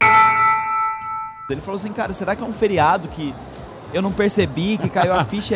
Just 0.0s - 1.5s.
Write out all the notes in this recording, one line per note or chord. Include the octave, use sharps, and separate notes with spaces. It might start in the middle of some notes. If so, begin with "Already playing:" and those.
A5 E6 B6 C#7 D7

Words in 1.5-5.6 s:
Ele falou assim, cara, será que é um feriado que eu não percebi, que caiu a ficha?